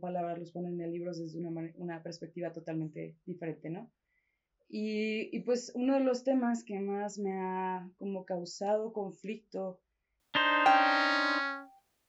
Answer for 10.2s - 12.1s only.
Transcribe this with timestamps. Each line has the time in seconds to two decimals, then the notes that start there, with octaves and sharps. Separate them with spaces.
10.35 D4 D#4 C5
10.66 C#4 G5